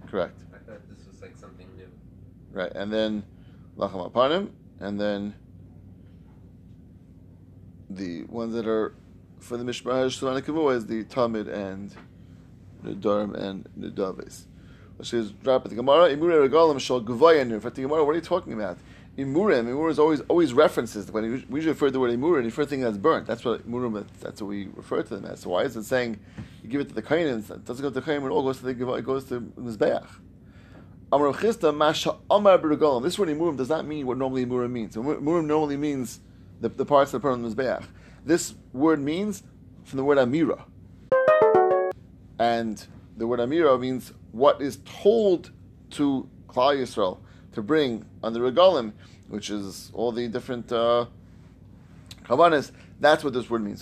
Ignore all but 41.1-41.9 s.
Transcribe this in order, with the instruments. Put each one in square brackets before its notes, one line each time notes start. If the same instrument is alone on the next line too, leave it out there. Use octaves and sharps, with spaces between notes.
[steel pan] C5
D#5
A4
F#4
C#5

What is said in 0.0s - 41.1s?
correct. I thought this was like something new. Right, and then Lacham Aparnim, and then the ones that are for the Mishmar Shulani Kavua is the Talmud and the Durham and the Davis. Which is drop at the Gemara, Imure Regalim Shal Guvayanu. In fact, the Gemara, what are you talking about? Imurim, Imur is always always references when we usually refer to the word Imur and refer to thing that's burnt. That's what Imurim. That's what we refer to them as. So why is it saying you give it to the Kainans? It doesn't go to the Kain, it all goes to the it goes to Mizbeach. Amar Chisda Masha Amar B'Regalim. This word Imurim does not mean what normally Imurim means. Imurim normally means the, the parts that are put on the Mizbeach. This word means from the word Amira,